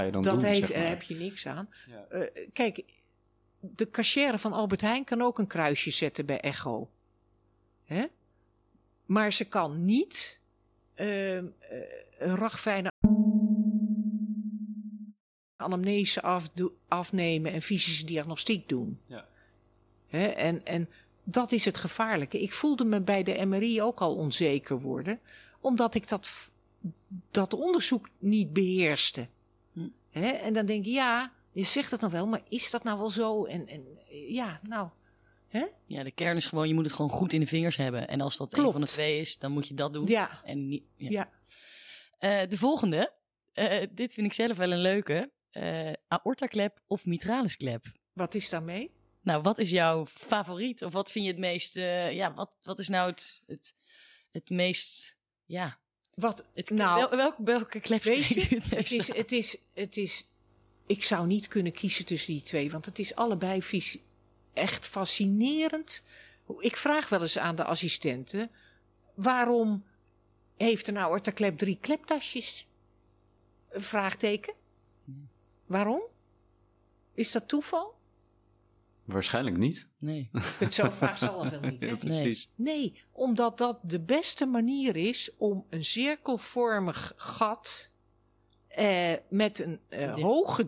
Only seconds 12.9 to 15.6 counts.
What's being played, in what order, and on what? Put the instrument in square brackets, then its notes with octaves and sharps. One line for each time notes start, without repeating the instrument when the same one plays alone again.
[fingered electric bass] G#3 A3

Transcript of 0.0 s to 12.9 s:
je dan doen? Dat zeg maar. heb je niks aan. Ja. Uh, kijk, de cashier van Albert Heijn kan ook een kruisje zetten bij Echo. Hè? Maar ze kan niet uh, een ragfijne